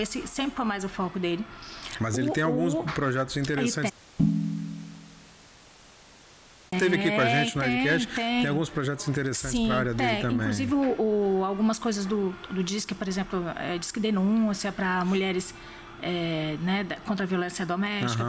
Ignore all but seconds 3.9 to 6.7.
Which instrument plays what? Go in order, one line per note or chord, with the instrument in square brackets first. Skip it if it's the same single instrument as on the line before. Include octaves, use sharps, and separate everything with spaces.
[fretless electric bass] E3 G#3 A3 C#4